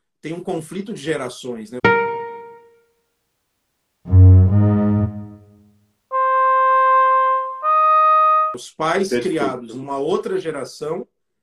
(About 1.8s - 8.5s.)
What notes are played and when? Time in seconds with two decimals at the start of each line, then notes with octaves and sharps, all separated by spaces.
1.85 A#4
4.08 F#2
4.51 G#2
6.13 C5
7.64 D#5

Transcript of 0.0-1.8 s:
tem um conflito de gerações, né?